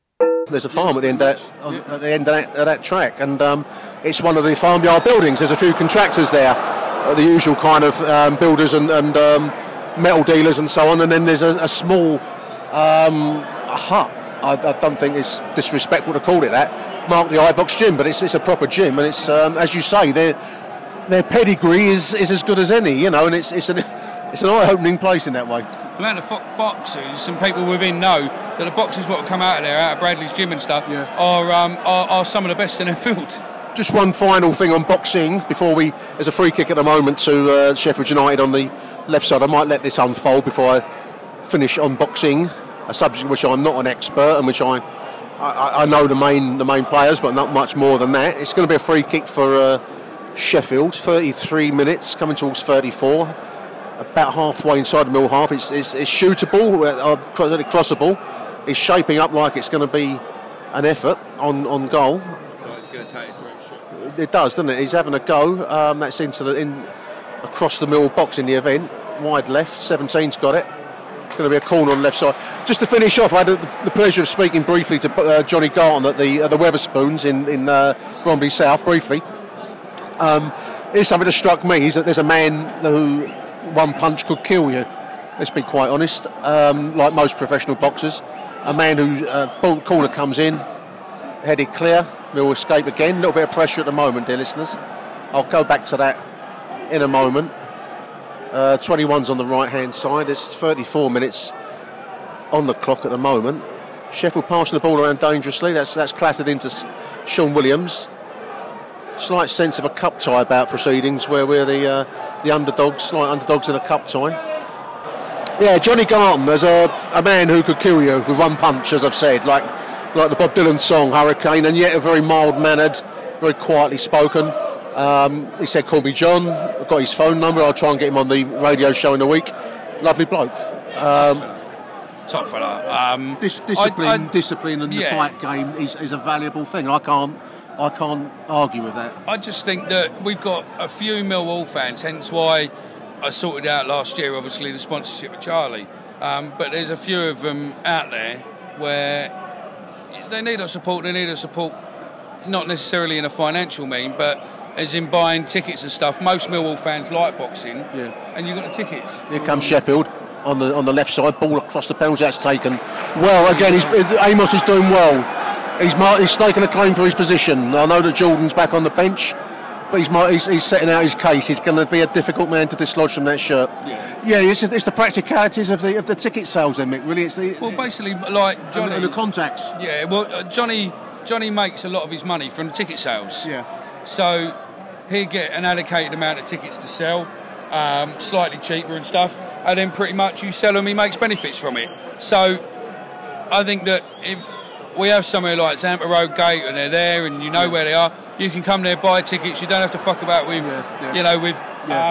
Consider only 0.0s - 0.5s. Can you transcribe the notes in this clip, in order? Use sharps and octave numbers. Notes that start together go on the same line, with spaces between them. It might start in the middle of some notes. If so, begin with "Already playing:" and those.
E4 B4